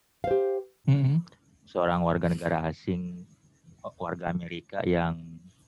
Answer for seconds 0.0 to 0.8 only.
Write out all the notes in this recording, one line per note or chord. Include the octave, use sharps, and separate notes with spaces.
G4 C5 F5